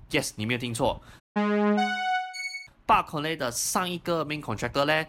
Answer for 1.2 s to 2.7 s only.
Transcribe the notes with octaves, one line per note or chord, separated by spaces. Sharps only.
G#3
F#5
C#7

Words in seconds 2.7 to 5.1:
，Park Hon-Lek 的上一个 main contractor 呢。